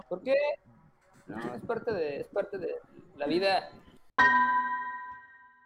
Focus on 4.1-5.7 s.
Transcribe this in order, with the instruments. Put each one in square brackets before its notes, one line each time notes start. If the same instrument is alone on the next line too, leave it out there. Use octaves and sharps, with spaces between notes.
[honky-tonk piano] B5 G6 A#6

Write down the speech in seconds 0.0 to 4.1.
¿Por qué? No, es parte de, es parte de la vida.